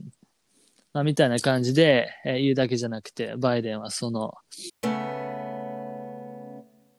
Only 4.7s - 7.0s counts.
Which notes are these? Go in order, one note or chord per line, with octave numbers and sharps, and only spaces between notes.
C#3 A3 B3 C#4